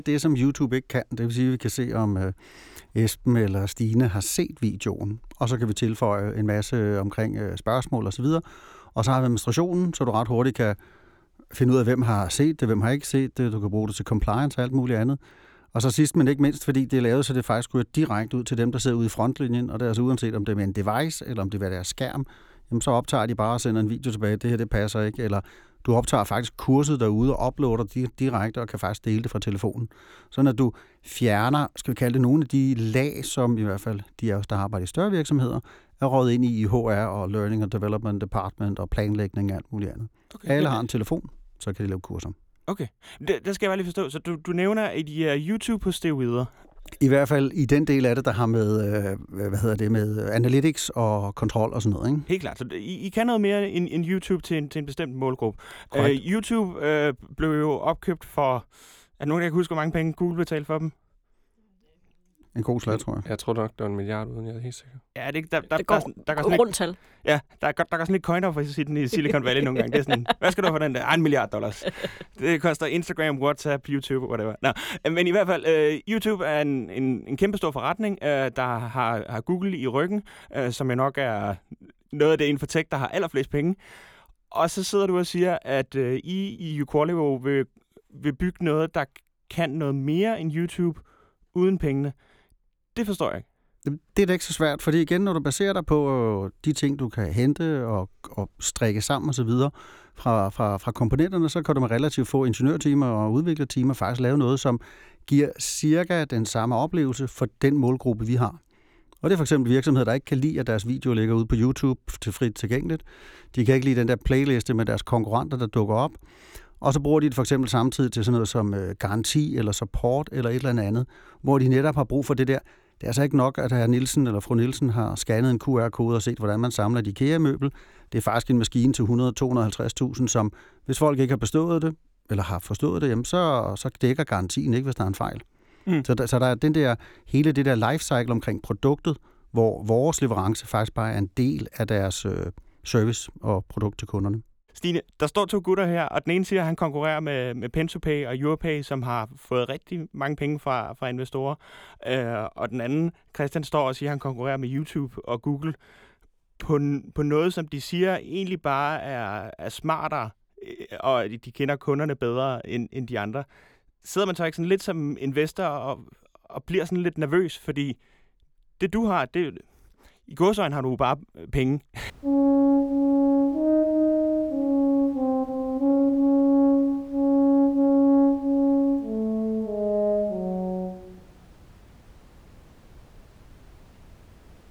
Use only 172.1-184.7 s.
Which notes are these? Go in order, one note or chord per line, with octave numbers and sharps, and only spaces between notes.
C#4
C#4
D#4
D#4
C#4
C4
C4
C#4
C#4
C#4
C#4
C#4
A3
G#3
F#3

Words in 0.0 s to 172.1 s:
det, som YouTube ikke kan. Det vil sige, at vi kan se, om øh, Esben eller Stine har set videoen, og så kan vi tilføje en masse omkring øh, spørgsmål osv. Og så har vi administrationen, så du ret hurtigt kan finde ud af, hvem har set det, hvem har ikke set det. Du kan bruge det til compliance og alt muligt andet. Og så sidst, men ikke mindst, fordi det er lavet, så det faktisk går direkte ud til dem, der sidder ude i frontlinjen, og det er altså uanset, om det er med en device, eller om det er deres skærm, jamen så optager de bare og sender en video tilbage, det her det passer ikke, eller du optager faktisk kurset derude og uploader di- direkte og kan faktisk dele det fra telefonen. Sådan at du fjerner, skal vi kalde det, nogle af de lag, som i hvert fald de af os, der arbejder i større virksomheder, er rådet ind i i HR og Learning and Development Department og planlægning og alt muligt andet. Okay. Alle har en telefon, så kan de lave kurser. Okay. Det, der skal jeg bare lige forstå. Så du, du nævner, at I er YouTube på steroider. I hvert fald i den del af det, der har med, øh, hvad hedder det, med analytics og kontrol og sådan noget, ikke? Helt klart. Så I, I kan noget mere end, end YouTube til en, til en bestemt målgruppe. Korrekt. Uh, YouTube uh, blev jo opkøbt for... Er der nogen, der kan huske, hvor mange penge Google betalte for dem? En god slat, tror jeg. Jeg tror nok, der er en milliard uden, jeg er helt sikker. Ja, det, der, der, Det går der, der, der, går sådan lidt, rundt tal. ja, der, der, der går sådan lidt coiner for at den i Silicon Valley nogle gange. Det er sådan, hvad skal du have for den der? Ah, en milliard dollars. Det koster Instagram, WhatsApp, YouTube, whatever. Nå, men i hvert fald, uh, YouTube er en, en, en kæmpe stor forretning, uh, der har, har Google i ryggen, uh, som jo nok er noget af det inden for tech, der har allerflest penge. Og så sidder du og siger, at uh, I i Uqualio vil, vil bygge noget, der kan noget mere end YouTube uden pengene. Det forstår jeg ikke. Det er da ikke så svært, fordi igen, når du baserer dig på øh, de ting, du kan hente og, og strikke sammen osv. Fra, fra, fra komponenterne, så kan du med relativt få ingeniørtimer og udviklertimer faktisk lave noget, som giver cirka den samme oplevelse for den målgruppe, vi har. Og det er for eksempel virksomheder, der ikke kan lide, at deres video ligger ude på YouTube til frit tilgængeligt. De kan ikke lide den der playliste med deres konkurrenter, der dukker op. Og så bruger de det for eksempel samtidig til sådan noget som øh, garanti eller support eller et eller andet, hvor de netop har brug for det der. Det er altså ikke nok, at herr Nielsen eller fru Nielsen har scannet en QR-kode og set, hvordan man samler et IKEA-møbel. Det er faktisk en maskine til 100-250.000, som hvis folk ikke har bestået det, eller har forstået det, jamen så, så dækker garantien ikke, hvis der er en fejl. Mm. Så, der, så der er den der, hele det der lifecycle omkring produktet, hvor vores leverance faktisk bare er en del af deres øh, service og produkt til kunderne. Stine, der står to gutter her, og den ene siger, at han konkurrerer med, med Pensopay og Europay, som har fået rigtig mange penge fra, fra investorer. Øh, og den anden, Christian, står og siger, at han konkurrerer med YouTube og Google på, på noget, som de siger egentlig bare er, er smartere, øh, og de kender kunderne bedre end, end de andre. Sidder man så ikke sådan lidt som investor og, og bliver sådan lidt nervøs, fordi det du har, det, i godsøjne har du bare øh, penge.